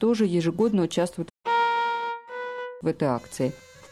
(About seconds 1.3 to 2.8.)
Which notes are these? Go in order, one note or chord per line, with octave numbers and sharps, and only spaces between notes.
A#4
B4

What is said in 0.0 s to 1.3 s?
тоже ежегодно участвует